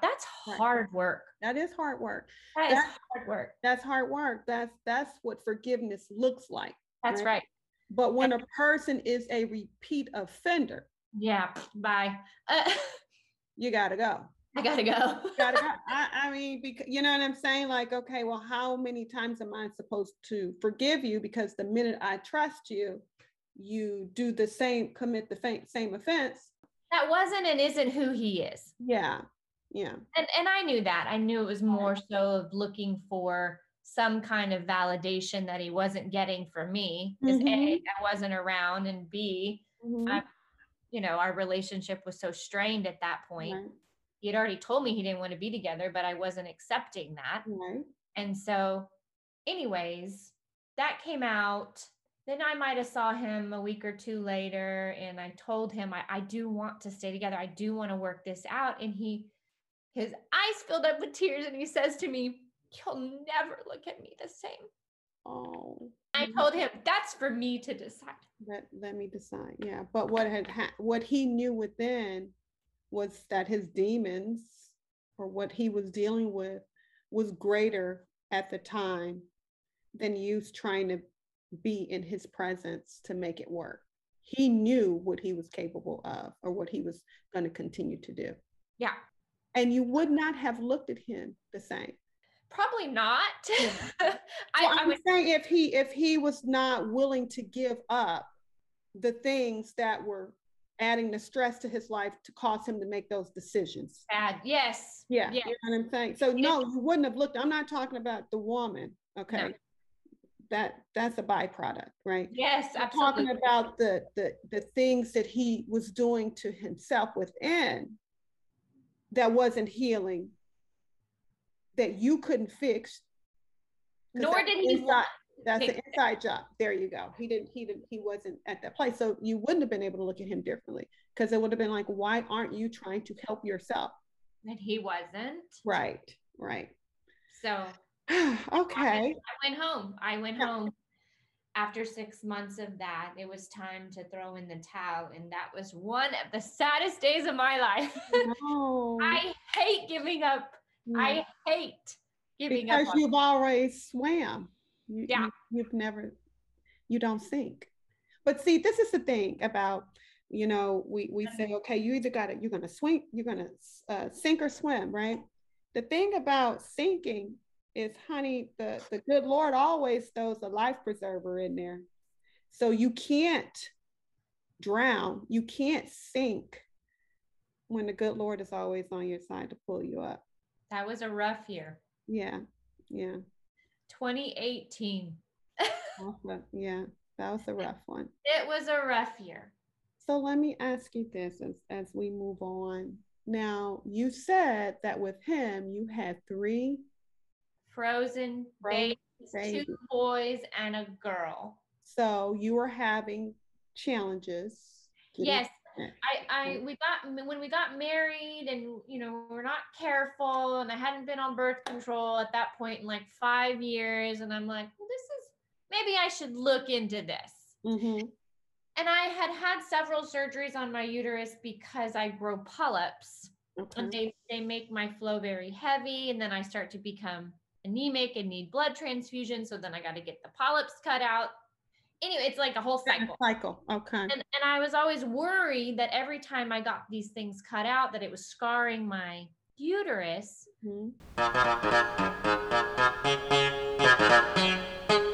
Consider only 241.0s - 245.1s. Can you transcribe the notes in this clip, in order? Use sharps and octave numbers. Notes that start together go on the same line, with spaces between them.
A#2
B2
A#2
G#2
A#2
F#2
G#2
A#2
B2
C#3
C#3
C#3
B2
G#2
A#2
F#3
G#3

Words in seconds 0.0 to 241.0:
That's hard work. That is hard work. That that's, is hard work. That's hard work. That's that's what forgiveness looks like. That's right. right. But when a person is a repeat offender, yeah, bye. Uh, you gotta go. I gotta go. gotta go. I, I mean, because you know what I'm saying? Like, okay, well, how many times am I supposed to forgive you? Because the minute I trust you, you do the same, commit the same offense that wasn't and isn't who he is. Yeah. Yeah. And and I knew that. I knew it was more so of looking for some kind of validation that he wasn't getting from me because mm-hmm. A, I wasn't around, and B, mm-hmm. I, you know, our relationship was so strained at that point. Right. He had already told me he didn't want to be together, but I wasn't accepting that. Right. And so, anyways, that came out then I might have saw him a week or two later and I told him I, I do want to stay together. I do want to work this out. And he his eyes filled up with tears and he says to me, You'll never look at me the same. Oh. I mm-hmm. told him that's for me to decide. Let, let me decide. Yeah. But what had ha- what he knew within was that his demons or what he was dealing with was greater at the time than you trying to be in his presence to make it work. He knew what he was capable of or what he was going to continue to do. Yeah. And you would not have looked at him the same. Probably not. Yeah. I, well, I'm saying if he if he was not willing to give up the things that were adding the stress to his life to cause him to make those decisions. Bad. Yes. Yeah. Yes. You know what I'm saying? So no, you wouldn't have looked. I'm not talking about the woman. Okay. No that that's a byproduct, right? Yes, absolutely. I'm talking about the the the things that he was doing to himself within that wasn't healing, that you couldn't fix, Nor did he inside, that's an inside job. There you go. He didn't, he didn't, he wasn't at that place. So you wouldn't have been able to look at him differently because it would have been like, why aren't you trying to help yourself? And he wasn't. Right, right. So okay. I went home. I went home after six months of that. It was time to throw in the towel. And that was one of the saddest days of my life. No. I hate giving up. I hate giving because up. on- you've always swam. You, Yeah. You, have never, you don't sink. But see, this is the thing about, you know, we, we say, okay, you either got it you're going to swing, you're going to uh, sink or swim, right? The thing about sinking is, honey, the, the good Lord always throws a life preserver in there. So you can't drown, you can't sink when the good Lord is always on your side to pull you up. That was a rough year. Yeah. Yeah. 2018. Yeah, that was a rough one. It was a rough year. So let me ask you this as, as we move on. Now, you said that with him, you had three. Frozen Frozen babies, babies. two boys and a girl. So you were having challenges. Yes. I, I we got when we got married and you know we're not careful and I hadn't been on birth control at that point in like five years and I'm like well this is maybe I should look into this Mhm. and I had had several surgeries on my uterus because I grow polyps Okay. and they they make my flow very heavy and then I start to become anemic and need blood transfusion so then I got to get the polyps cut out anyway it's like a whole cycle Cycle. Okay. and, and I was always worried that every time I got these things cut out, that it was scarring my uterus Mhm.